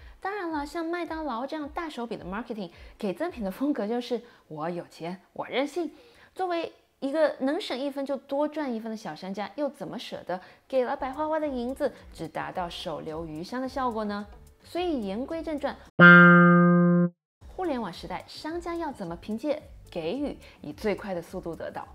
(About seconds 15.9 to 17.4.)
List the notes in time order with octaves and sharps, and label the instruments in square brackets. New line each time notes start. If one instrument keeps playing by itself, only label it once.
[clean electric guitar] F3